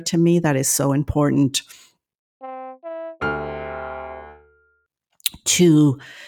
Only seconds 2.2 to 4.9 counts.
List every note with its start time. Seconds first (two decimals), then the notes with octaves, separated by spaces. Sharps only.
2.42 C4
2.84 E4
3.21 D2 C3 F6